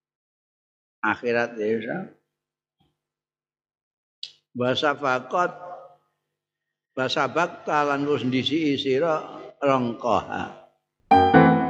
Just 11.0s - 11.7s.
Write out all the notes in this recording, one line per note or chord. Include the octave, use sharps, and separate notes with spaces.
F#2 G5
E3 A3 C4 F#5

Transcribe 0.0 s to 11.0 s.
Akhirat ya iso. Basa fakot Basa bakta lan wis ndisi sira rangkaha.